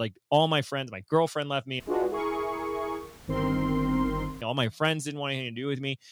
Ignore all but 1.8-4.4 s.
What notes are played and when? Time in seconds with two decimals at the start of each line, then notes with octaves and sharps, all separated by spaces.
1.87 G#3 D4 F4 F#4 B4
2.11 E4 G#4 A#4 C#6
3.28 G1 D#3 C4 A#4 C6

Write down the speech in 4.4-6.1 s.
All my friends didn't want anything to do with me.